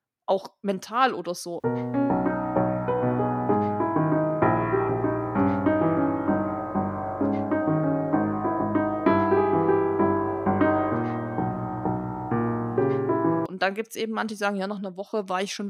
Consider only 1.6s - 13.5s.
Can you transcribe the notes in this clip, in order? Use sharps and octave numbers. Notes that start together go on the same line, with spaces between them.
B2 A#4
C#4
B1
D#4
B1 C#5
B4
B2
G#4
G#2 G#4
E4
D#3
D#4
A#1 E4
G4
A#1
D#4
G2 C#4
D#4
E3
C#4
G1 D#4
G1
G#2 C#4
D#4
D#3
C#4
G#1 D#4
E4
G#1
D#4
G2 E4
G4
G#4
E3
G4
G1 E4
G1
D#4
A#2
B1
B1
A#2
C#3 G4
E4
E3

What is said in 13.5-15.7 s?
Und dann gibt es eben manche, die sagen, ja, nach einer Woche war ich schon